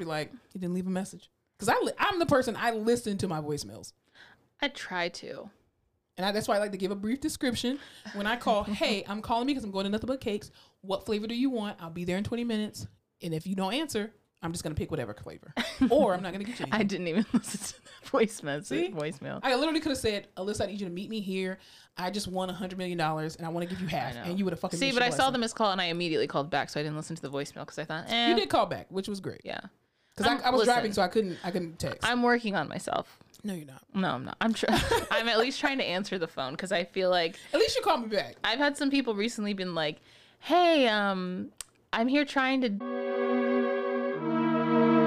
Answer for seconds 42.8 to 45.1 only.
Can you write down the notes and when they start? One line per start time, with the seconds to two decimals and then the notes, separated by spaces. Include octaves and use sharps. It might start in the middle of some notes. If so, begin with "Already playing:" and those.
Already playing: B3 G4 C#5
44.21 D#3 A#3 E4